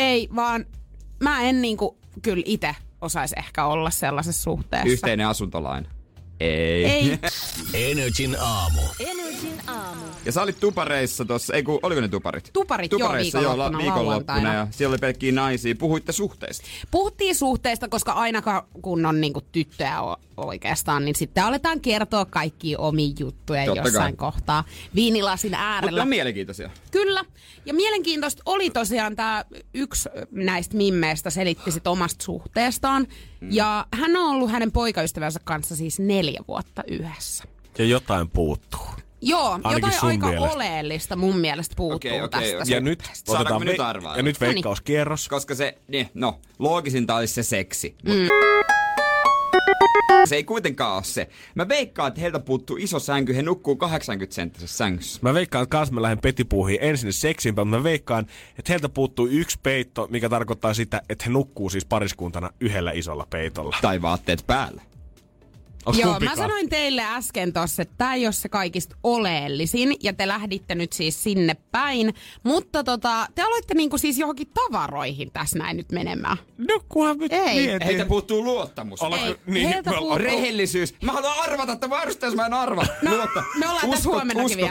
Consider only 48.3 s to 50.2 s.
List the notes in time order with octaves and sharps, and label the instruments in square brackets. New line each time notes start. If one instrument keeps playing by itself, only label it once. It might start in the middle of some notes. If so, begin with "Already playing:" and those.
Already playing: [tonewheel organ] G#4 [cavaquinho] C#5
[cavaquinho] E5
G#5
D5
C#6
[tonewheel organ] F#4 [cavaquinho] F#5
[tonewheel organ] G4
[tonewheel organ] G4 [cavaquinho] A#5
[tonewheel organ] G#4
[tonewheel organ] F#4 [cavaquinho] G4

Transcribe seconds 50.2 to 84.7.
se ei kuitenkaan ole se. Mä veikkaan, että heiltä puuttuu iso sänky, he nukkuu 80 senttisessä sängyssä. Mä veikkaan, että kans mä lähden petipuuhiin ensin seksimpään, mutta mä veikkaan, että heiltä puuttuu yksi peitto, mikä tarkoittaa sitä, että he nukkuu siis pariskuntana yhdellä isolla peitolla. Tai vaatteet päällä. Onks Joo, mä kumpikaan? sanoin teille äsken tossa, että tämä ei ole se kaikista oleellisin, ja te lähditte nyt siis sinne päin. Mutta tota, te aloitte niinku siis johonkin tavaroihin tässä näin nyt menemään. No kunhan nyt Ei. mietin. Heiltä puuttuu luottamus. Ei, niin, heiltä me- puuttuu- Rehellisyys. Mä haluan arvata, että varustaa, jos mä en arva. No, Luotta. me ollaan tässä usko, huomennakin usko, vielä.